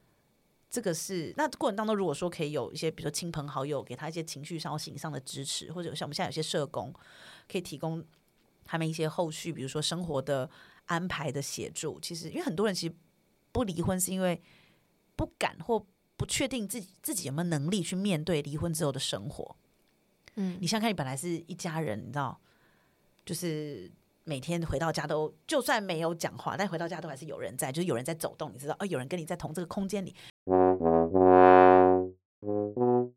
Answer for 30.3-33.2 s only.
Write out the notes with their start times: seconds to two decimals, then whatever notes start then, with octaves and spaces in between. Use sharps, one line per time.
30.48 F#2
30.80 E2
31.13 F#2
32.44 G#2
32.76 B2